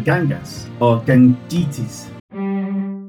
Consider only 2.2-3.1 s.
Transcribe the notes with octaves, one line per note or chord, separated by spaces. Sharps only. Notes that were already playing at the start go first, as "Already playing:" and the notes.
G3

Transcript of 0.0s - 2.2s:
Gangas, or Gangites,